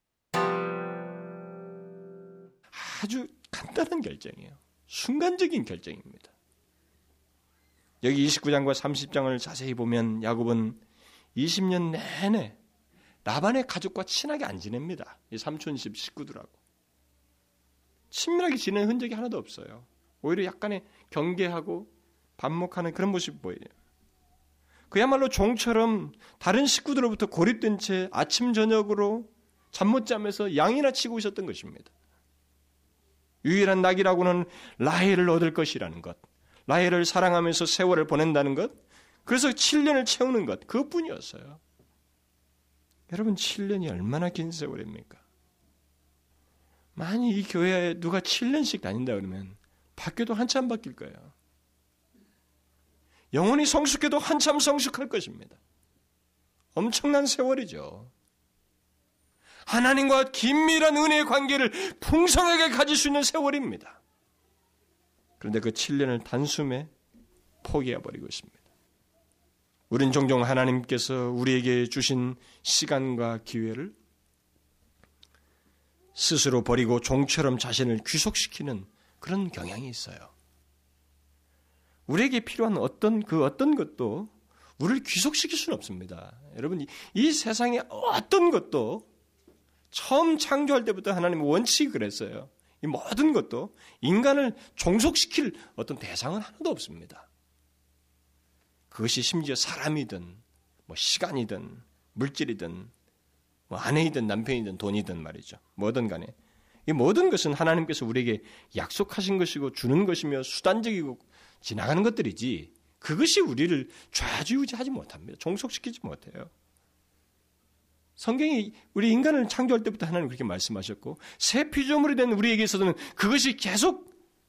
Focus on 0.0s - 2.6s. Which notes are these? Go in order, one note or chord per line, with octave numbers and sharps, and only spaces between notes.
C3 F3 G3 B3 G4